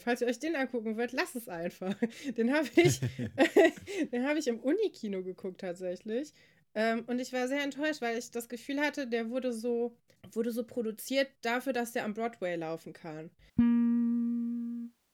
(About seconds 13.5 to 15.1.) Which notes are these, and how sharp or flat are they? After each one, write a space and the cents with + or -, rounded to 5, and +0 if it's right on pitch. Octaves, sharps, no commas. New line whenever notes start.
A#3 +20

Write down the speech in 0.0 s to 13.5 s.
Falls ihr euch den angucken wollt, lasst es einfach. Den habe ich, hab ich im Unikino geguckt tatsächlich. Ähm, und ich war sehr enttäuscht, weil ich das Gefühl hatte, der wurde so, wurde so produziert dafür, dass der am Broadway laufen kann.